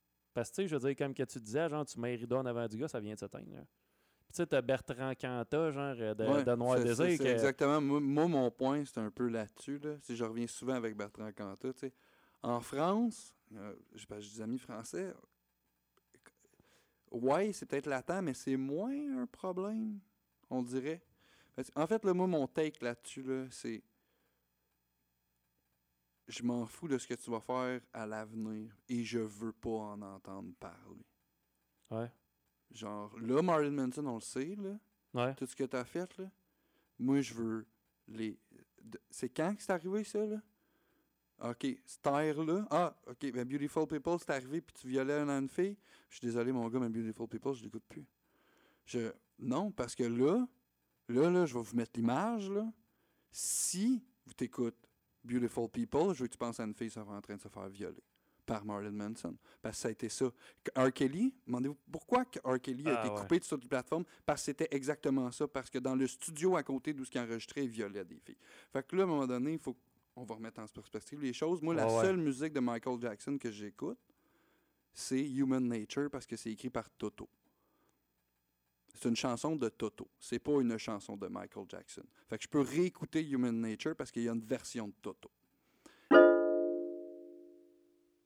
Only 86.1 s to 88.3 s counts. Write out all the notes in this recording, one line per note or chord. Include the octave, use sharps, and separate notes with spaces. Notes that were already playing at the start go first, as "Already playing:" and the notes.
D4 F4 A4 C5 D#5